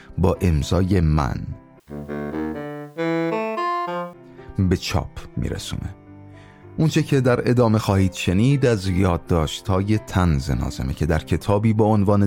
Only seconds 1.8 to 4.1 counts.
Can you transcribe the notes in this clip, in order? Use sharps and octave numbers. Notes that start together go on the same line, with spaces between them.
D2
D2
D#2
D3
E3
A3
F4
F3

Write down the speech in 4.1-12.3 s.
به چاپ میرسونه. اونچه که در ادامه خواهید شنید از یادداشتهای تنز نازمه که در کتابی با عنوان